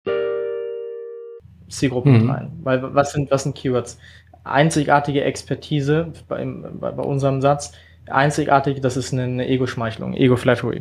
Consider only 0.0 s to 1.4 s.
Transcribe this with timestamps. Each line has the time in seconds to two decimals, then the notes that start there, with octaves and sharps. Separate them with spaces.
0.07 G4 A#4 D5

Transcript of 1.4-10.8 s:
Zielgruppen mhm. rein. Weil was sind, was sind Keywords? Einzigartige Expertise bei, bei, bei unserem Satz. Einzigartig, das ist eine, eine Ego-Schmeichelung, Ego-Flattery.